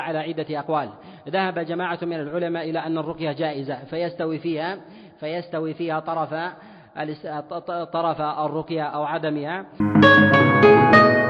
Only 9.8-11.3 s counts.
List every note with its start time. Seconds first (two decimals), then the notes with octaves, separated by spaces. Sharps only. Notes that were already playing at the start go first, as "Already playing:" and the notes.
Already playing: G#2
9.95 G#2
10.02 C#5
10.18 G#2
10.31 C#3 C#5
10.40 B2
10.63 A2 G#4
10.77 B2
10.90 A2 D#5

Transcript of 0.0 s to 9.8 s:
على عدة أقوال. ذهب جماعة من العلماء إلى أن الرقية جائزة فيستوي فيها فيستوي فيها طرف طرف الرقية أو عدمها.